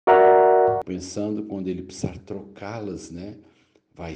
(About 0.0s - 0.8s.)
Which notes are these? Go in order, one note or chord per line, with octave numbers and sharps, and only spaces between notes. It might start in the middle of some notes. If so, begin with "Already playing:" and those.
F#4 A#4 D5 E5 F#5 A#5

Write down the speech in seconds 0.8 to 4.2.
pensando quando ele precisar trocá-las, né? Vai